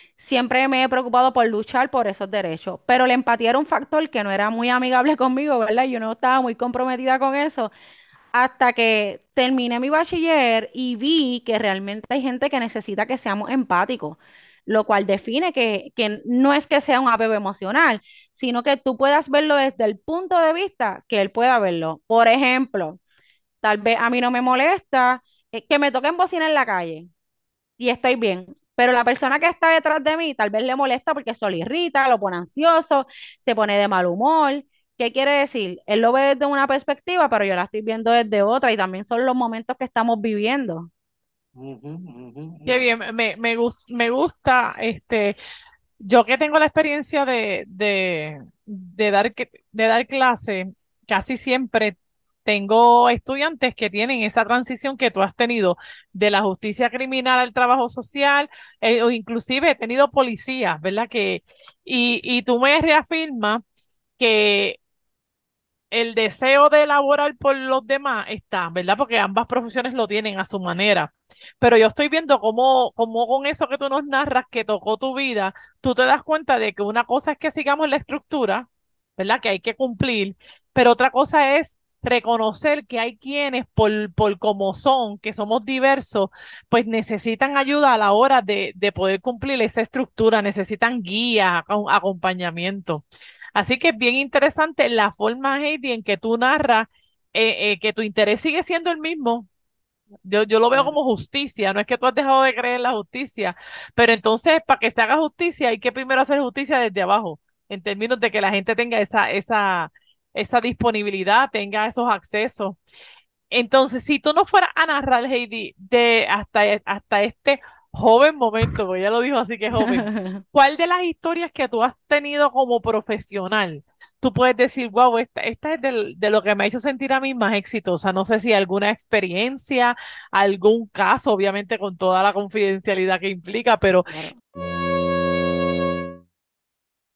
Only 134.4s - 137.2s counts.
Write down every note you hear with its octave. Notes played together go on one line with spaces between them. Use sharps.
F2 C#5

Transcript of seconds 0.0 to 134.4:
siempre me he preocupado por luchar por esos derechos, pero la empatía era un factor que no era muy amigable conmigo, ¿verdad? Yo no estaba muy comprometida con eso hasta que terminé mi bachiller y vi que realmente hay gente que necesita que seamos empáticos, lo cual define que, que no es que sea un apego emocional, sino que tú puedas verlo desde el punto de vista que él pueda verlo. Por ejemplo, Tal vez a mí no me molesta eh, que me toquen bocina en la calle y estoy bien. Pero la persona que está detrás de mí tal vez le molesta porque eso le irrita, lo pone ansioso, se pone de mal humor. ¿Qué quiere decir? Él lo ve desde una perspectiva, pero yo la estoy viendo desde otra y también son los momentos que estamos viviendo. Qué bien, me, me, me gusta, este, yo que tengo la experiencia de, de, de, dar, de dar clase, casi siempre tengo estudiantes que tienen esa transición que tú has tenido de la justicia criminal al trabajo social, eh, o inclusive he tenido policías, ¿verdad? Que, y, y tú me reafirmas que el deseo de elaborar por los demás está, ¿verdad? Porque ambas profesiones lo tienen a su manera. Pero yo estoy viendo cómo, cómo con eso que tú nos narras que tocó tu vida, tú te das cuenta de que una cosa es que sigamos la estructura, ¿verdad? Que hay que cumplir, pero otra cosa es reconocer que hay quienes por, por como son, que somos diversos, pues necesitan ayuda a la hora de, de poder cumplir esa estructura, necesitan guía, acompañamiento. Así que es bien interesante la forma, Heidi, en que tú narras eh, eh, que tu interés sigue siendo el mismo. Yo, yo lo veo como justicia, no es que tú has dejado de creer en la justicia, pero entonces para que se haga justicia hay que primero hacer justicia desde abajo, en términos de que la gente tenga esa, esa, esa disponibilidad, tenga esos accesos. Entonces, si tú no fueras a narrar, Heidi, de hasta, hasta este joven momento, porque ya lo dijo así que joven, ¿cuál de las historias que tú has tenido como profesional? Tú puedes decir, wow, esta, esta es de, lo que me ha hecho sentir a mí más exitosa. No sé si alguna experiencia, algún caso, obviamente con toda la confidencialidad que implica, pero